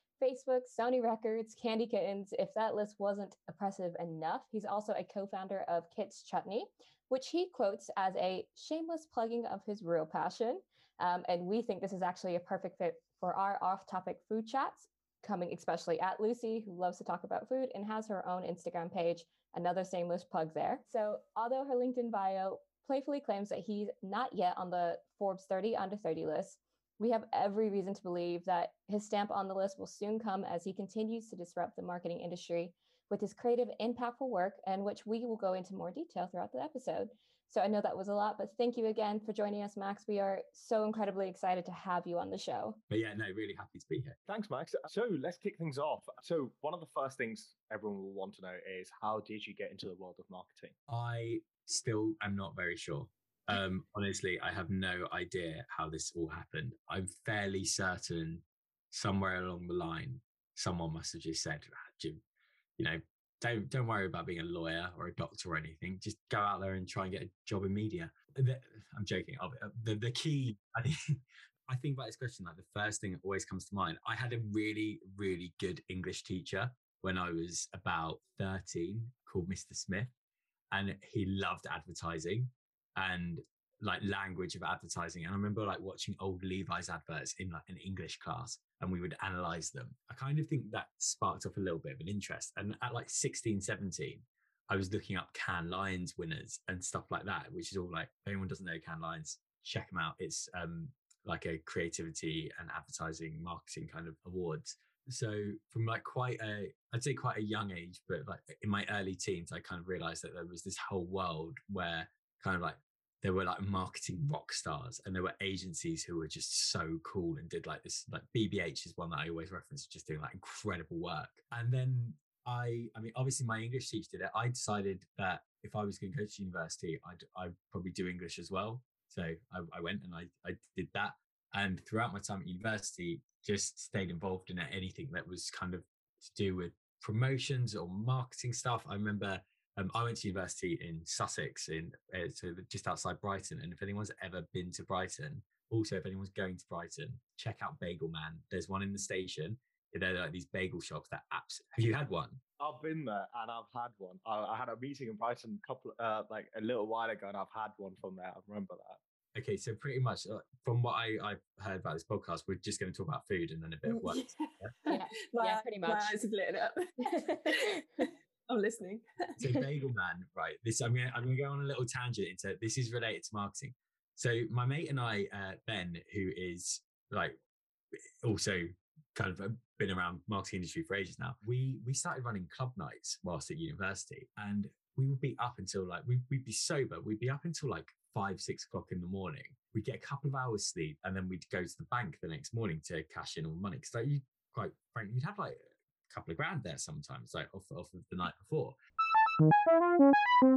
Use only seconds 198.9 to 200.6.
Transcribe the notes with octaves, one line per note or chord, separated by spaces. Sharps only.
E6
A5
E6
D#3
G#5
E4
F4
C#4
G#5
B5
C4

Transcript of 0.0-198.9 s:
Facebook, Sony Records, Candy Kittens. If that list wasn't oppressive enough, he's also a co founder of Kits Chutney, which he quotes as a shameless plugging of his real passion. Um, and we think this is actually a perfect fit for our off topic food chats, coming especially at Lucie, who loves to talk about food and has her own Instagram page. Another shameless plug there. So, although her LinkedIn bio playfully claims that he's not yet on the Forbes 30 under 30 list, we have every reason to believe that his stamp on the list will soon come as he continues to disrupt the marketing industry with his creative, impactful work, and which we will go into more detail throughout the episode. So I know that was a lot, but thank you again for joining us, Max. We are so incredibly excited to have you on the show. But yeah, no, really happy to be here. Thanks, Max. So let's kick things off. So, one of the first things everyone will want to know is how did you get into the world of marketing? I still am not very sure. Um, honestly, I have no idea how this all happened. I'm fairly certain somewhere along the line, someone must have just said, ah, Jim, you know, don't don't worry about being a lawyer or a doctor or anything. Just go out there and try and get a job in media. I'm joking. The, the key, I think, I think about this question. Like the first thing that always comes to mind. I had a really really good English teacher when I was about 13, called Mr. Smith, and he loved advertising and like language of advertising. And I remember like watching old Levi's adverts in like an English class and we would analyze them. I kind of think that sparked off a little bit of an interest. And at like 16, 17, I was looking up Cannes Lions winners and stuff like that, which is all like, if anyone doesn't know Cannes Lions, check them out. It's um, like a creativity and advertising marketing kind of awards. So from like quite a, I'd say quite a young age, but like in my early teens, I kind of realized that there was this whole world where kind of like there were like marketing rock stars and there were agencies who were just so cool and did like this like bbh is one that i always reference just doing like incredible work. And then i i mean obviously my english teacher did it. I decided that if i was going to go to university i'd, I'd probably do english as well. So I, I went and I, I did that. And throughout my time at university just stayed involved in anything that was kind of to do with promotions or marketing stuff. I remember um, I went to university in Sussex, in uh, so just outside Brighton. And if anyone's ever been to Brighton, also if anyone's going to Brighton, check out Bagel Man. There's one in the station. They're like these bagel shops that apps. Have you had one? I've been there and I've had one. I, I had a meeting in Brighton a couple, uh, like a little while ago, and I've had one from there. I remember that. Okay, so pretty much uh, from what I, I've heard about this podcast, we're just going to talk about food and then a bit of work. yeah, yeah, yeah pretty much. My eyes have lit up. I'm listening. so Bagel Man, right? This I'm gonna I'm gonna go on a little tangent into this is related to marketing. So my mate and I, uh, Ben, who is like also kind of uh, been around marketing industry for ages now, we we started running club nights whilst at university, and we would be up until like we, we'd be sober. We'd be up until like five six o'clock in the morning. We'd get a couple of hours sleep, and then we'd go to the bank the next morning to cash in all the money. Because like you quite frankly, you'd have like couple of grand there sometimes, like off, off of the night before.